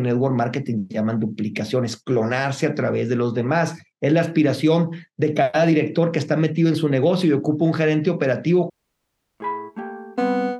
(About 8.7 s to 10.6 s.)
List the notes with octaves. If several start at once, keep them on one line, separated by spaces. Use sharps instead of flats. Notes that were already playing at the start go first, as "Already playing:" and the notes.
A2 G#4 B5
A3 A#3 G4
G3 B3 C4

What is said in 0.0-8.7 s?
Network Marketing llaman duplicaciones, clonarse a través de los demás. Es la aspiración de cada director que está metido en su negocio y ocupa un gerente operativo